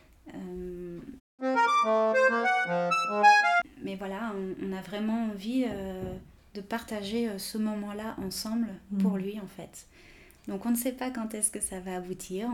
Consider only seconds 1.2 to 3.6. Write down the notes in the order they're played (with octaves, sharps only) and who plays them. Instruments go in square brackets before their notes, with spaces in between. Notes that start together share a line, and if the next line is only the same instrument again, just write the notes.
[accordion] C4
A#4
D6
A3
C5
A#3
F#5
F3
E6
G#3
G#5
F5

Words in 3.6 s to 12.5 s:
mais voilà, on, a vraiment envie euh, de partager euh, ce moment-là ensemble pour mm. lui en fait. Donc on ne sait pas quand est-ce que ça va aboutir.